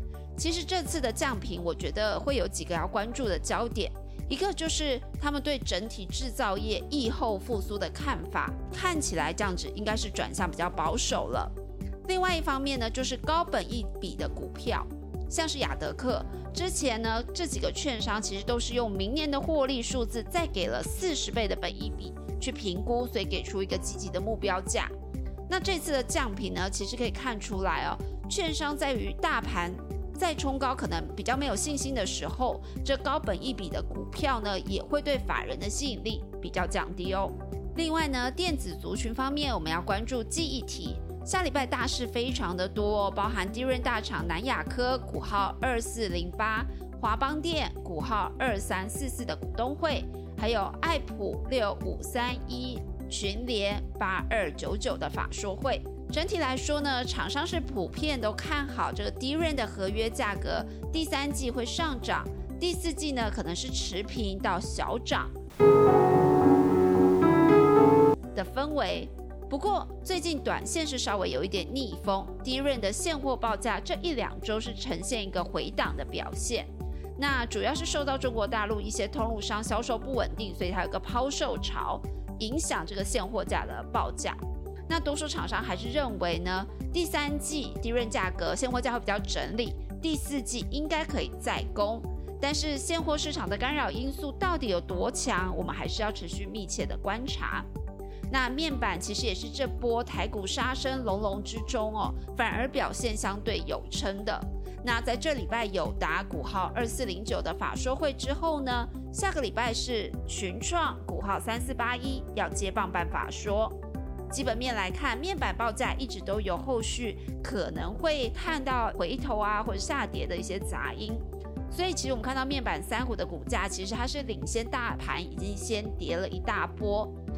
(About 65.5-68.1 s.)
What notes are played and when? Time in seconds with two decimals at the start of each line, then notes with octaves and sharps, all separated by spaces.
65.60 F#1 G#4
65.86 F#2 F#4
66.14 D3
66.41 F#2
66.68 F#3
66.95 F#2
67.22 D3 E4
67.49 D3 G#4
67.76 A1 A4